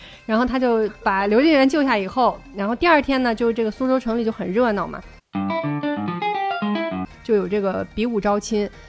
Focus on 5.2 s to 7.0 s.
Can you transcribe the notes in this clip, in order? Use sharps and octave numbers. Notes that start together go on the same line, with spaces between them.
G2
E4
D3
D4
G#2
F3
G#4
G4
F5
G#3
E4
F#2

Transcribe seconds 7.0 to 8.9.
就有这个比武招亲，